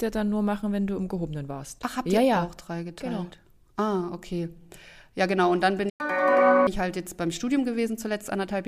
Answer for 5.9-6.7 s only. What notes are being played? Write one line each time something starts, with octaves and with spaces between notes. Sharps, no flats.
D4
F#3
F#4
B3
F#4